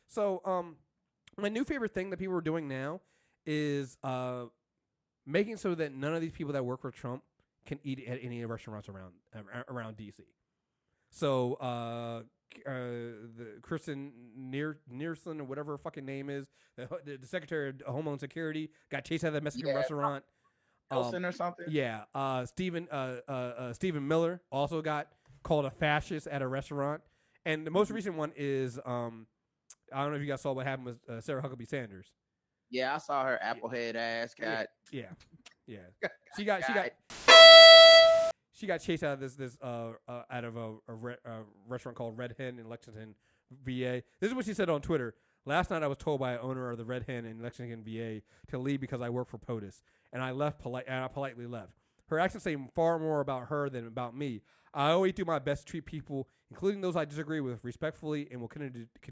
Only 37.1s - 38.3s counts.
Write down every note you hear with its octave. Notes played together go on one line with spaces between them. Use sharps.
E5